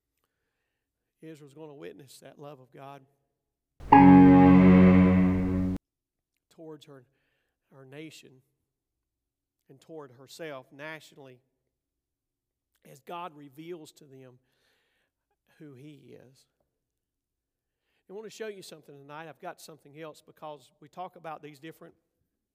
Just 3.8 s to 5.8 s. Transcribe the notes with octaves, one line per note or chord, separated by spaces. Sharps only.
F#2 C#3 G#5